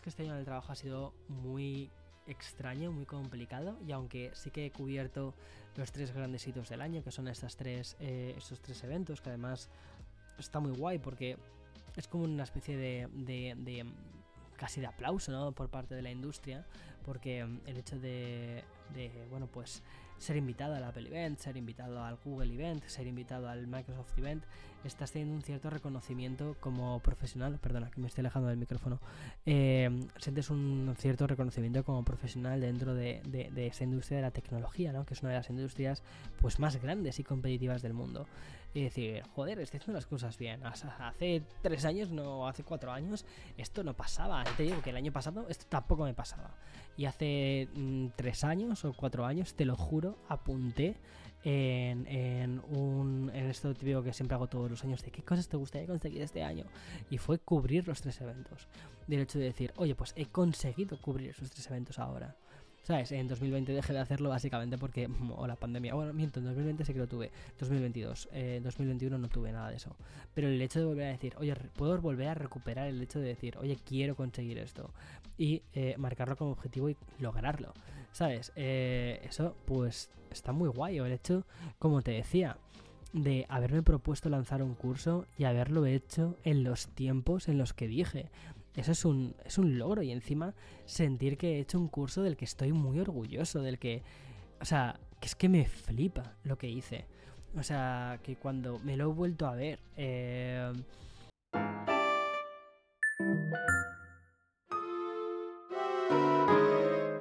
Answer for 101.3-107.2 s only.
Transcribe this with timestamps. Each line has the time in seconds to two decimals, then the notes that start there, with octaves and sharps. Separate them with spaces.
101.53 G#2 E3 F5
101.87 E4 G4 D5 A5
103.03 A6
103.20 G3 E4
103.33 D#3
103.52 B4 F5 F#6
103.68 F2 F6 A6
104.72 F4 A4 D#6
105.72 F#4 G4 C5 E5
106.10 D3 B3 A#4 B5
106.48 D#3 G#3 E4 G#4 C#5 D#5
106.81 C5